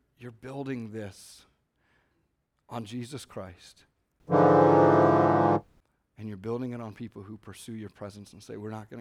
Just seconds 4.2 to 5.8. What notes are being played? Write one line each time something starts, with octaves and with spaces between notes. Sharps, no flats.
G#2 D3 E3 F3